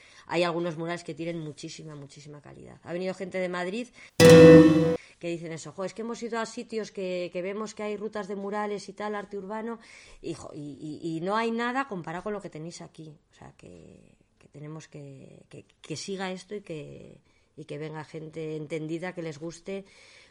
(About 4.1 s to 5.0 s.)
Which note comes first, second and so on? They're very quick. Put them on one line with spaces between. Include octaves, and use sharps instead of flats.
E3 F2 D#3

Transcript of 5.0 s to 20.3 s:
que dicen eso, jo, es que hemos ido a sitios que, vemos que hay rutas de murales y tal, arte urbano, y, y, no hay nada comparado con lo que tenéis aquí. O sea, que, tenemos que, que siga esto y que, y que venga gente entendida, que les guste